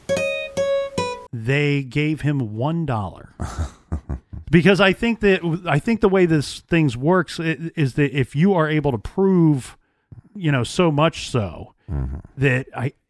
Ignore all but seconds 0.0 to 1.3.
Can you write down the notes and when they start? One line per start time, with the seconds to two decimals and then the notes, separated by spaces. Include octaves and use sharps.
0.09 C#5
0.16 D#5
0.57 C#5
0.98 B4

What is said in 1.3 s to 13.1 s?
They gave him one dollar because I think that I think the way this things works is that if you are able to prove, you know, so much so mm-hmm. that I